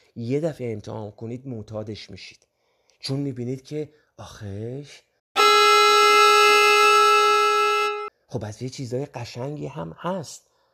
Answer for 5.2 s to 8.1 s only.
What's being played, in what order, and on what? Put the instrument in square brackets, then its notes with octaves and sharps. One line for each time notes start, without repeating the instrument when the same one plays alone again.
[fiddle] G#4 E6